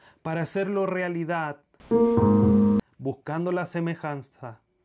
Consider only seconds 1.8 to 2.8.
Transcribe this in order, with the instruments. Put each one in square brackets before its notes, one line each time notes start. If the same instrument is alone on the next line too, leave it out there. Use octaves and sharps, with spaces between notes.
[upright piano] A#3
G#2
G#2